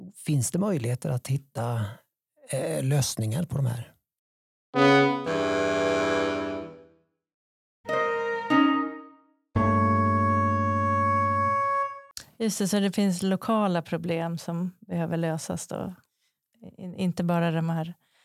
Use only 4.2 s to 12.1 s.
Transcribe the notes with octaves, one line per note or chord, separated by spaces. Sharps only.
C#3 B3
E2 G2 E3
A#4 C5 D#5
C#4 D#4
G2 A#2 A3 C#5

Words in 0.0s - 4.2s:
finns det möjligheter att hitta eh, lösningar på de här.